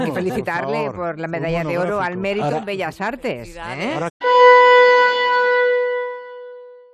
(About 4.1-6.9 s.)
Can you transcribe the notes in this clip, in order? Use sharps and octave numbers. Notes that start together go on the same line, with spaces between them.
B4